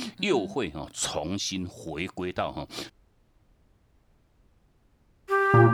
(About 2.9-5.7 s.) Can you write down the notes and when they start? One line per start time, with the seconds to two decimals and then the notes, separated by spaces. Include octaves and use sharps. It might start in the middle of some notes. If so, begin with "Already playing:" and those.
5.29 G4
5.54 A#2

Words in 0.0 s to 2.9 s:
又会哈重新回归到哈。